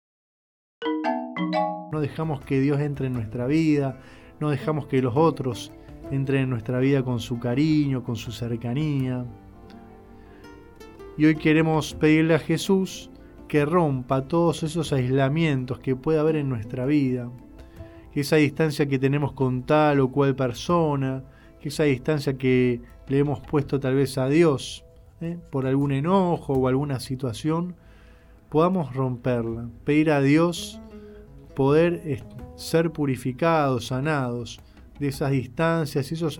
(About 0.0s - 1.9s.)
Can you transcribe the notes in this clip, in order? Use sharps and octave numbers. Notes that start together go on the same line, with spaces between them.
D#4 A#4
B3 C4 E5 F#5 A5
F3 F#3 D#4
D#5 F#5 G#5 C#6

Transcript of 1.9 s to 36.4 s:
no dejamos que Dios entre en nuestra vida, no dejamos que los otros entren en nuestra vida con su cariño, con su cercanía. Y hoy queremos pedirle a Jesús que rompa todos esos aislamientos que puede haber en nuestra vida, esa distancia que tenemos con tal o cual persona, que esa distancia que le hemos puesto tal vez a Dios ¿eh? por algún enojo o alguna situación, podamos romperla, pedir a Dios poder ser purificados, sanados de esas distancias esos